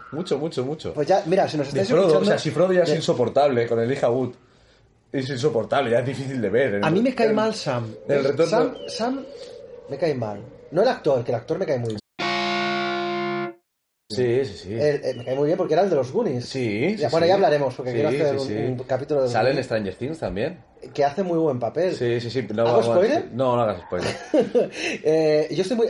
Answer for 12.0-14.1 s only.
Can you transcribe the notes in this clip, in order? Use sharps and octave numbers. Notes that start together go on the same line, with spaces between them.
F4 C#5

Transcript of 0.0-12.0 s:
Mucho, mucho, mucho. Pues ya, mira, si nos De estáis Frodo, escuchando... o sea, si Frodo ya es de- insoportable con Elijah Wood, es insoportable, ya es difícil de ver. A mí me cae El- mal Sam. El retorno. Sam, Sam me cae mal. No el actor, que el actor me cae muy bien.